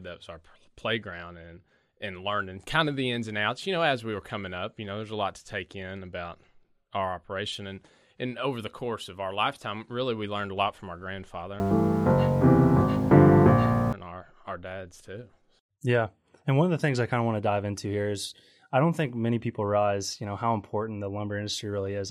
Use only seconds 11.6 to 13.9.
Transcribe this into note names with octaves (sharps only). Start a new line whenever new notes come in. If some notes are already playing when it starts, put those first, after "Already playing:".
Already playing: G2
E3 A3
F#1
E2 C3 E3
G#1
G2 D3 F3
A#1